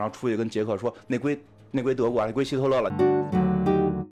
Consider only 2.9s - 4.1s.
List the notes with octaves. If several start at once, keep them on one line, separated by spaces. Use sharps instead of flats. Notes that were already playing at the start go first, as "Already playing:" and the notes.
Already playing: G2 D3 A3
D4 F#4
D#2 D3 F#3 A3
D#4 G4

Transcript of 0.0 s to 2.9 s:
然后出去跟捷克说，那归。那归德国，那归希特勒了。